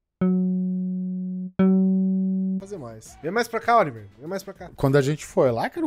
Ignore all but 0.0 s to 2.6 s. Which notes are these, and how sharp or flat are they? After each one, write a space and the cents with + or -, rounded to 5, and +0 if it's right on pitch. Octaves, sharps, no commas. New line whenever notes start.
F#3 -10
F#3 +40